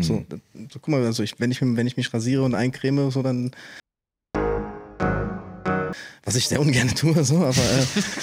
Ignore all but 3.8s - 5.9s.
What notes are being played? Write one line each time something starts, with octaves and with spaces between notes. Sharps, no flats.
G#1 G#2 D#3 G#3
G#1 F#2 D#3 F#3
F#2 D#3 F#3